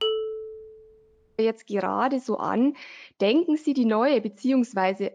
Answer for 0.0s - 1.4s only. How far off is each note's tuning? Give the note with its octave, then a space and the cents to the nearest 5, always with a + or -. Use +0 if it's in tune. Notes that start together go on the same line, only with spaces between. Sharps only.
A4 -10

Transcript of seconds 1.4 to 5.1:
jetzt gerade so an. Denken Sie, die neue bzw.